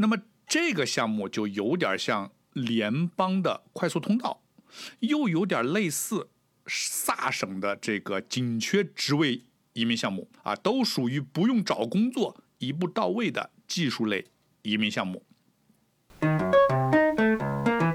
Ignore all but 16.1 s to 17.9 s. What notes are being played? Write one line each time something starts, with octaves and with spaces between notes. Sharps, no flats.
D#3
F#2
C#5
C3
D#4
A3
C#2
A#3
E3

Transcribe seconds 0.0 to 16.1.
那么这个项目就有点像联邦的快速通道，又有点类似萨省的这个紧缺职位移民项目啊，都属于不用找工作一步到位的技术类移民项目。